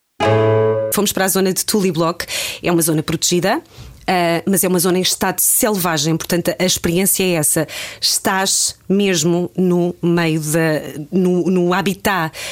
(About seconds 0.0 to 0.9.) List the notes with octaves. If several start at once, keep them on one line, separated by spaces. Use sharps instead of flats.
A2 E4 G#4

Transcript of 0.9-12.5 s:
Fomos para a zona de Tully Block, é uma zona protegida. Uh, mas é uma zona em estado selvagem, portanto a experiência é essa. Estás mesmo no meio da. no, no habitat